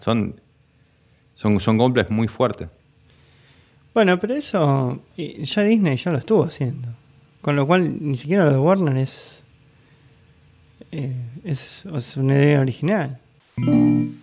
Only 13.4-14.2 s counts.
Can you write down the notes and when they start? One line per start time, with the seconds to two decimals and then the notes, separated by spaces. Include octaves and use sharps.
13.58 B2
13.63 E3
13.67 D4
13.72 A#3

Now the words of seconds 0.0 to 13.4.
son, son, son muy fuertes. Bueno, pero eso ya Disney ya lo estuvo haciendo. Con lo cual ni siquiera lo de Warner es eh, es, es una idea original.